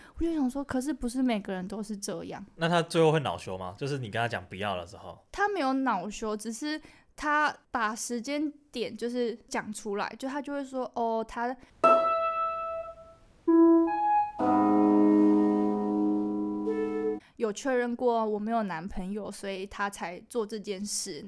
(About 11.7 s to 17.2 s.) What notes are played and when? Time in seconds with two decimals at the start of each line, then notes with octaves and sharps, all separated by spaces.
11.84 E5
13.47 E4
13.87 G#5
14.39 G#2 C3 B3 D#4
16.66 A4